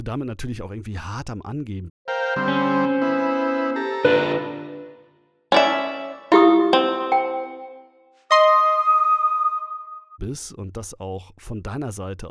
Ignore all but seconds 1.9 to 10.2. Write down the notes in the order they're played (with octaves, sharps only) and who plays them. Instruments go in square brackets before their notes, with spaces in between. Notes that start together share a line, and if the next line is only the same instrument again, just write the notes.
[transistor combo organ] A#4 F5 G5 [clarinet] C5
[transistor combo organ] D3 G3 C4
[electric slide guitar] C#4
[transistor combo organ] B3 E4
[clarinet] G4 [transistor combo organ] A4 A#5
[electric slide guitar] D3 D4 F4 [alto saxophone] B4
[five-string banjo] C#4 D5 E5
[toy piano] E4 G4 D#6 [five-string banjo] F4
[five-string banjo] C4
[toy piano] G5
[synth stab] D#5 C6 [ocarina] D#6